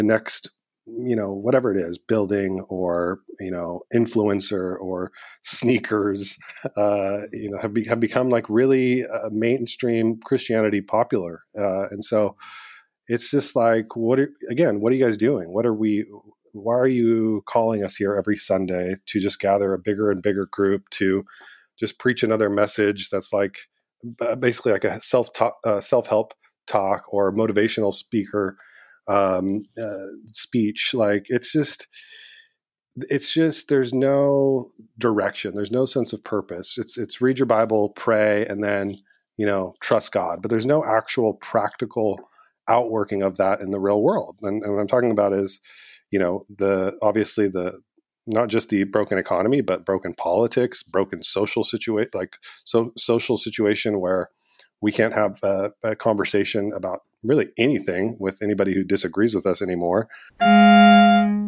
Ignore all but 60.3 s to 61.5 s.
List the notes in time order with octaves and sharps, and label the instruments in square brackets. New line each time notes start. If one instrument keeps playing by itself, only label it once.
[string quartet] G#3 [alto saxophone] F5